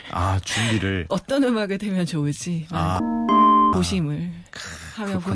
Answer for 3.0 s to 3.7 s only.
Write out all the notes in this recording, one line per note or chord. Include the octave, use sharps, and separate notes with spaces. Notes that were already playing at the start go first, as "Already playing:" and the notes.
Already playing: A#3 D#4
A3 D4 G4 C6